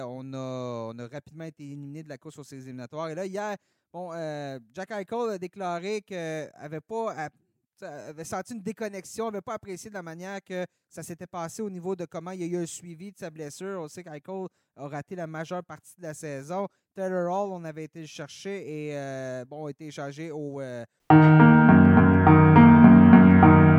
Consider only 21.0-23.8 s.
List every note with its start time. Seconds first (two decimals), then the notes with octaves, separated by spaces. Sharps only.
21.10 D#3
21.40 A#3
21.69 F#2
21.97 F#2
22.27 D#3
22.56 A#3
22.84 F#2
23.13 F#2
23.43 D#3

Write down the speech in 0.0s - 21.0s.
on, a, rapidement été éliminé de la course aux éliminatoires. Et là, hier, Bon, euh, Jack Eichel a déclaré qu'il avait pas senti une déconnexion, n'avait pas apprécié de la manière que ça s'était passé au niveau de comment il y a eu un suivi de sa blessure. On sait qu'Eichel a raté la majeure partie de la saison. Taylor Hall, on avait été le chercher et euh, a été échangé au, euh,